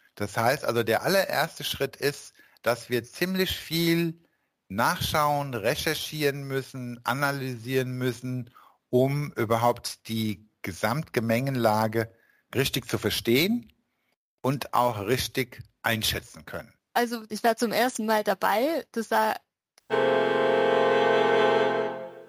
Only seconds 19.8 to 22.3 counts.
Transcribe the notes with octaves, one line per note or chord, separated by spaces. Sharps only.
C3 F3 A3 A#3 G#4 A#4